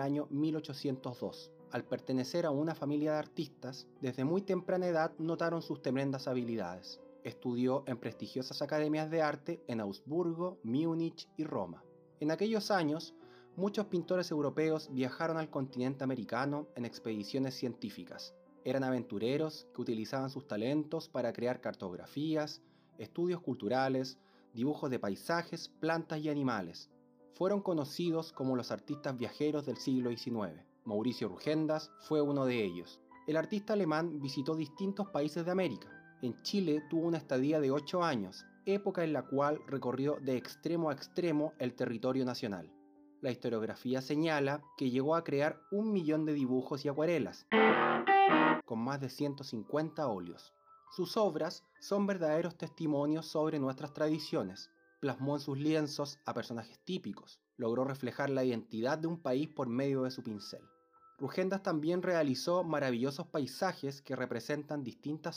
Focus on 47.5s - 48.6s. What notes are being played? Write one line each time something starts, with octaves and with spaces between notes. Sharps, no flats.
A3 C4
D#2 A#2
G4
E2 D#4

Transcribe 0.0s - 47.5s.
año 1802. Al pertenecer a una familia de artistas, desde muy temprana edad notaron sus tremendas habilidades. Estudió en prestigiosas academias de arte en Augsburgo, Múnich y Roma. En aquellos años, muchos pintores europeos viajaron al continente americano en expediciones científicas eran aventureros que utilizaban sus talentos para crear cartografías, estudios culturales, dibujos de paisajes, plantas y animales. Fueron conocidos como los artistas viajeros del siglo XIX. Mauricio Rugendas fue uno de ellos. El artista alemán visitó distintos países de América. En Chile tuvo una estadía de 8 años, época en la cual recorrió de extremo a extremo el territorio nacional la historiografía señala que llegó a crear un millón de dibujos y acuarelas,